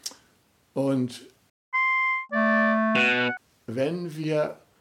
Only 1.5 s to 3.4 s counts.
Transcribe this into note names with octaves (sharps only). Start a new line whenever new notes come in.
C6
A3 D5
B2 F#5